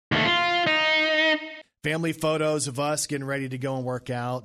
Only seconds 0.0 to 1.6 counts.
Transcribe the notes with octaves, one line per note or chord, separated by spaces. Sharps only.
D#2 A3
F4
D#4